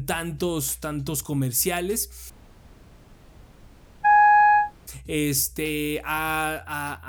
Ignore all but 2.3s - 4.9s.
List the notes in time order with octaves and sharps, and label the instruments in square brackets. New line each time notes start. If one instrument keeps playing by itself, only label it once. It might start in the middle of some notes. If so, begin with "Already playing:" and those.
[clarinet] G#5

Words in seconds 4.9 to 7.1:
este, a,